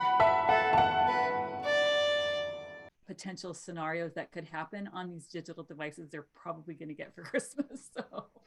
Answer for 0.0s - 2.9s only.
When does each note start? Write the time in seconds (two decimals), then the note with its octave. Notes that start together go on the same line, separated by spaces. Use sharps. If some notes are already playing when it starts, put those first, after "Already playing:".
Already playing: F#5 B5
0.20 E5 A5
0.49 A4 F#5
0.73 A5
0.78 F#5
1.07 B4
1.65 D5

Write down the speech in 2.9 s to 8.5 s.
potential scenarios that could happen on these digital devices they're probably going to get for Christmas. So